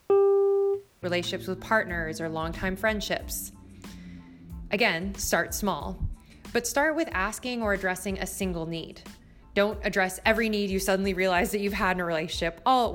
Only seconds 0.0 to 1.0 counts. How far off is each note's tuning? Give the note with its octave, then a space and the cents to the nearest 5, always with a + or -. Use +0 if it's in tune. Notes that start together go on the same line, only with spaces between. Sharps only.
G4 +20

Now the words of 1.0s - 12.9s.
Relationships with partners or longtime friendships. Again, start small, but start with asking or addressing a single need. Don't address every need you suddenly realize that you've had in a relationship all at